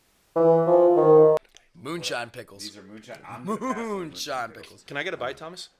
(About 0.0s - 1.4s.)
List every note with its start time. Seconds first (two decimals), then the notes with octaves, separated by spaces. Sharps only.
0.36 E3
0.67 F3
0.96 D#3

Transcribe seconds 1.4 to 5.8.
Moonshine pickles. These are moonshine. I'm gonna pass the Moonshine pickles. Can I get a bite, Thomas?